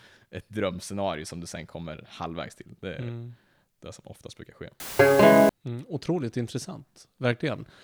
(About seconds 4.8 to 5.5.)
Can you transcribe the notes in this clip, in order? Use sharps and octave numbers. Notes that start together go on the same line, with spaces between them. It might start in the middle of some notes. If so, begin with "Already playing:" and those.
C#3 G#4
E3 G#3